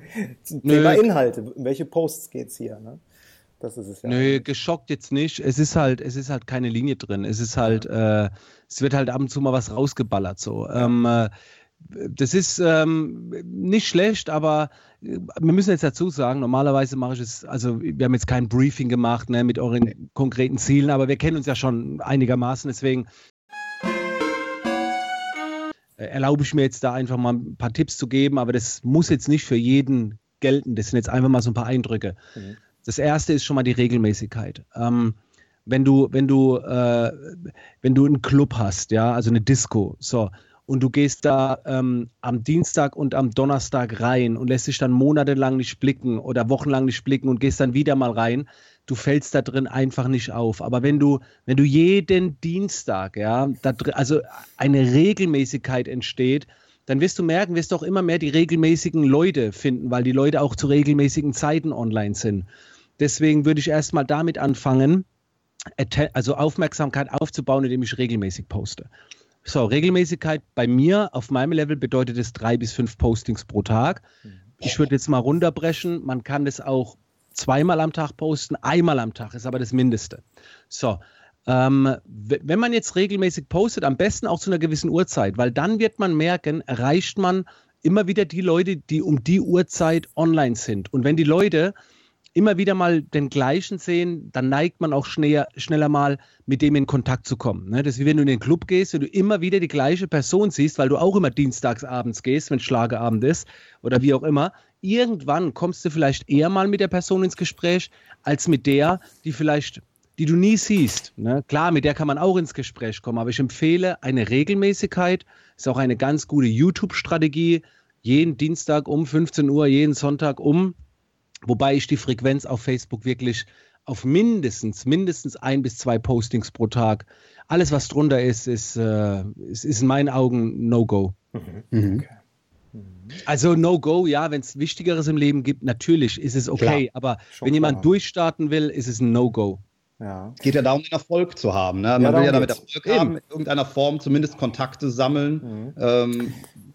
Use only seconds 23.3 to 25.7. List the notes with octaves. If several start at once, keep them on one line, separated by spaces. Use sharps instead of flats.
G#5
F#3 A3 F4 C5
D#4 A4 A#4
A#3 E4 C#5 F#5
D#4 C#7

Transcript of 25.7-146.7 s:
äh, erlaube ich mir jetzt da einfach mal ein paar Tipps zu geben, aber das muss jetzt nicht für jeden gelten, das sind jetzt einfach mal so ein paar Eindrücke. Mhm. Das erste ist schon mal die Regelmäßigkeit. Ähm, wenn du, wenn du, äh, wenn du einen Club hast, ja, also eine Disco, so, und du gehst da ähm, am Dienstag und am Donnerstag rein und lässt dich dann monatelang nicht blicken oder wochenlang nicht blicken und gehst dann wieder mal rein, du fällst da drin einfach nicht auf. Aber wenn du, wenn du jeden Dienstag, ja, drin, also eine Regelmäßigkeit entsteht, dann wirst du merken, wirst du auch immer mehr die regelmäßigen Leute finden, weil die Leute auch zu regelmäßigen Zeiten online sind. Deswegen würde ich erstmal damit anfangen, also Aufmerksamkeit aufzubauen, indem ich regelmäßig poste. So, Regelmäßigkeit bei mir auf meinem Level bedeutet es drei bis fünf Postings pro Tag. Ich würde jetzt mal runterbrechen. Man kann das auch zweimal am Tag posten, einmal am Tag ist aber das Mindeste. So, ähm, wenn man jetzt regelmäßig postet, am besten auch zu einer gewissen Uhrzeit, weil dann wird man merken, erreicht man immer wieder die Leute, die um die Uhrzeit online sind. Und wenn die Leute immer wieder mal den gleichen sehen, dann neigt man auch schneller, schneller mal mit dem in Kontakt zu kommen. Ne? Das ist wie wenn du in den Club gehst und du immer wieder die gleiche Person siehst, weil du auch immer dienstagsabends gehst, wenn Schlagerabend ist oder wie auch immer. Irgendwann kommst du vielleicht eher mal mit der Person ins Gespräch, als mit der, die vielleicht die du nie siehst. Ne? Klar, mit der kann man auch ins Gespräch kommen, aber ich empfehle eine Regelmäßigkeit, ist auch eine ganz gute YouTube-Strategie. Jeden Dienstag um 15 Uhr, jeden Sonntag um Wobei ich die Frequenz auf Facebook wirklich auf mindestens, mindestens ein bis zwei Postings pro Tag. Alles, was drunter ist, ist, äh, ist, ist in meinen Augen No-Go. Mhm. mhm. Okay. Also No-Go, ja, wenn es Wichtigeres im Leben gibt, natürlich ist es okay. Klar, aber wenn jemand klar. durchstarten will, ist es ein No-Go. Ja. Es geht ja darum, den Erfolg zu haben. Ne? Man ja, will ja damit Erfolg haben, in irgendeiner Form zumindest Kontakte sammeln. Mhm. Ähm,